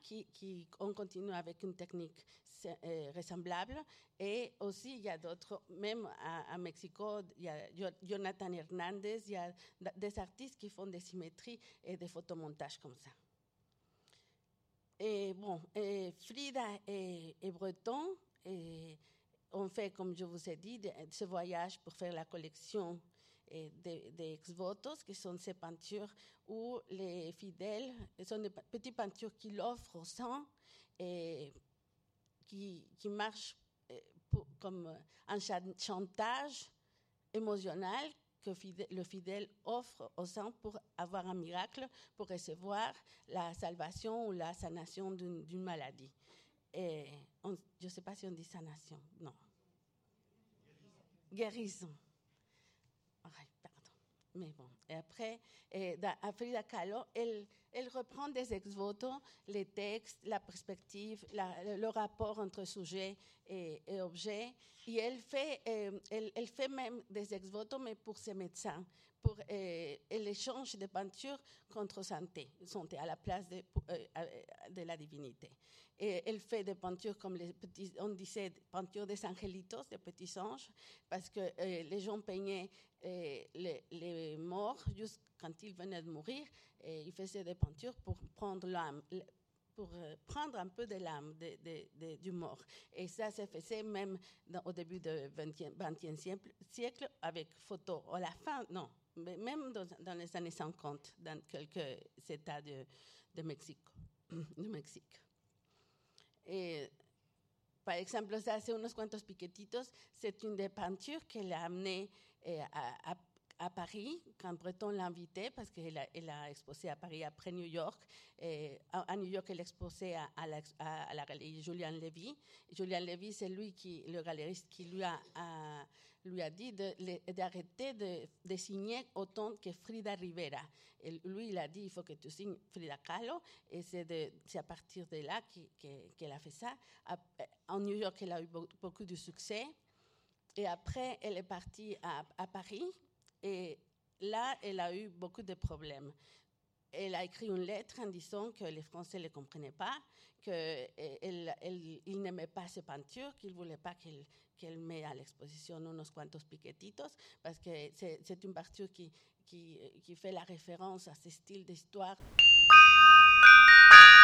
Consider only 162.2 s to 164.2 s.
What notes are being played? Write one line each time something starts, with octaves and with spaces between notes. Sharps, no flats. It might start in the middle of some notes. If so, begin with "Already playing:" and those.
F7
D#6 G6 D#7
F#6 G6 D7
A#6
D#6 F#6 G#6 A6 D7 F7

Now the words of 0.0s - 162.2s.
qui, qui, ont continué avec une technique euh, ressemblable. Et aussi, il y a d'autres, même à, Mexico, il y a Jonathan Hernandez, il y a des artistes qui font des symétries et des photomontages comme ça. Et bon, Frida et Breton, et, on fait, comme je vous ai dit, ce voyage pour faire la collection eh, des, ex-votos, qui sont ces peintures où les fidèles, ce sont des petites peintures qu'il offre au sang et qui, marchent eh, comme un chantage émotionnel que le fidèle offre au sang pour avoir un miracle, pour recevoir la salvation ou la sanation d'une maladie. Et je ne sais pas si on dit sanation, non. Guérison. pardon. Mais bon, et après, et, Frida Kahlo, elle, reprend des ex-voto, les textes, la perspective, le rapport entre sujet et, objet, et elle fait, euh, elle, elle, fait même des ex-voto, mais pour ses médecins, pour l'échange de peintures contre santé, santé à la place de, de, la divinité. Et elle fait des peintures comme les petits, on disait peintures des angelitos, des petits anges, parce que les gens peignaient les, les, morts juste quand ils venaient de mourir, et ils faisaient des peintures pour prendre l'âme pour prendre un peu de l'âme de, du mort. Et ça se faisait même au début du XXe siècle avec photos. À la fin, non, même dans, les années 50, dans quelques États de, de Mexique. De Mexique. Et, par exemple, ça, hace unos cuantos piquetitos, c'est une des peintures qu'elle a amené eh, à, à Paris, quand Breton l'a invité, parce qu'elle a, exposé à Paris après New York. À, New York, elle exposait à, la, galerie Julian Levy. Julian Levy, c'est lui, qui, le galeriste, qui lui a, lui a dit d'arrêter de, de, signer autant que Frida Rivera. Lui, il a dit il faut que tu signes Frida Kahlo. Et c'est à partir de là qu'elle a fait ça. En New York, elle a eu beaucoup de succès. Et après, elle est partie à, à Paris et là, elle a eu beaucoup de problèmes. Elle a écrit une lettre en disant que les Français ne le comprenaient pas, qu'il elle, n'aimait pas ses peintures, qu'il ne voulait pas qu'elle qu mette à l'exposition unos cuantos piquetitos, parce que c'est une peinture qui, fait la référence à ce style d'histoire